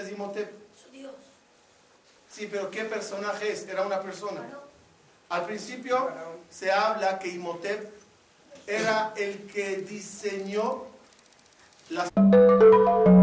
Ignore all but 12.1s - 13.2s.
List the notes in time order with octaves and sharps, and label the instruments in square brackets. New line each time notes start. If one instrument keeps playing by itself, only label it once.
[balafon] G3
B4
D6
A4
B5
F5
F#3